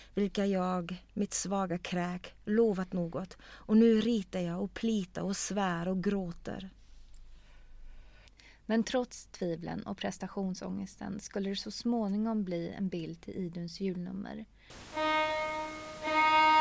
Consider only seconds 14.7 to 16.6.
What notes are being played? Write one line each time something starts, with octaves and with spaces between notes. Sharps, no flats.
D#4
D#4